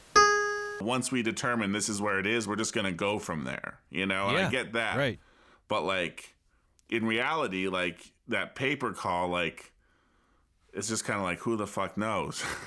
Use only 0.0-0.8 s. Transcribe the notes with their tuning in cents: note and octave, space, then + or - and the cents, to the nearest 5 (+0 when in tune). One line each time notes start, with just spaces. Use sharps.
G#4 -10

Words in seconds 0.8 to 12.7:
once we determine this is where it is, we're just going to go from there. You know, Yeah, I get that. right. But like in reality, like that paper call, like it's just kind of like, who the fuck knows?